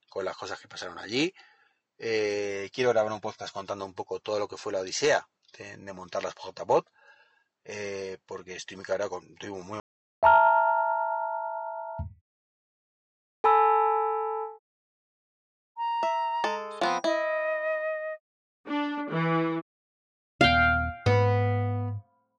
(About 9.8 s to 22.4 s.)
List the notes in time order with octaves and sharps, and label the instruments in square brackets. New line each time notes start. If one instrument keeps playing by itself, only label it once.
[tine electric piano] E5 A5 A#5 F6
[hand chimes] A4 G#5 A5 B5 E6
[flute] A#5
[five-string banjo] E5
G#3 A4
F3 B3 C4
[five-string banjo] E4 [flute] D#5
[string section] D4
E3
[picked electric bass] D#1 B3 [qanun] F5 G5
[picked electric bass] G#2 [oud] B3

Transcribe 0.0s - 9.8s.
con las cosas que pasaron allí. Eh, quiero grabar un podcast contando un poco todo lo que fue la odisea de, montar las JPod, eh, porque estoy muy tuve